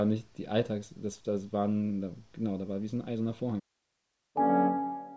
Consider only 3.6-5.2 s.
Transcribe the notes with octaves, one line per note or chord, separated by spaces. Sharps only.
G2 D3 F#3 A#3 C#4 G#5